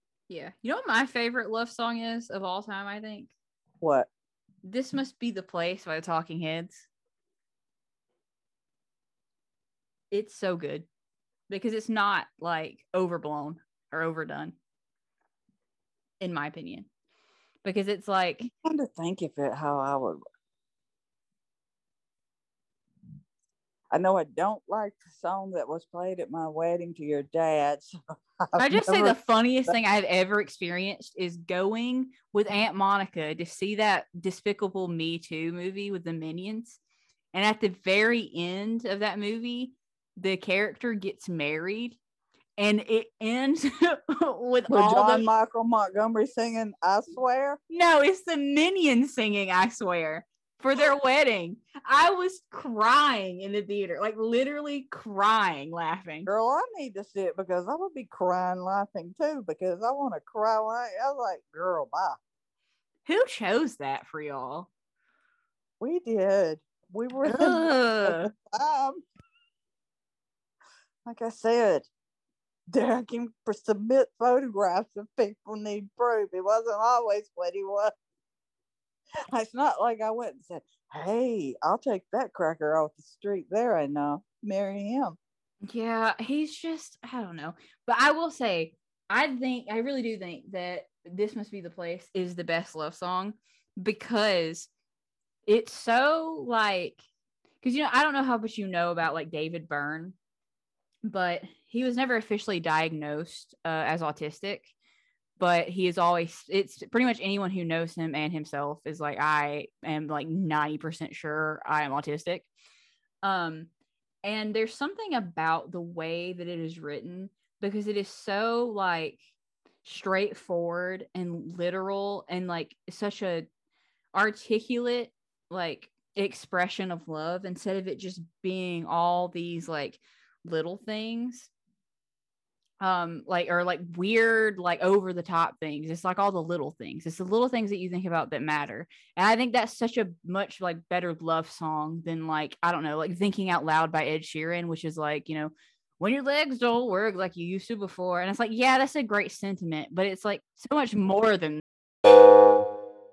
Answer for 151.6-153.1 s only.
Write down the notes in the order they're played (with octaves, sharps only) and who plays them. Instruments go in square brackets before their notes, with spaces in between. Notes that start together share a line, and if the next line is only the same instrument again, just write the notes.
[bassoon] G#2 [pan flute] B4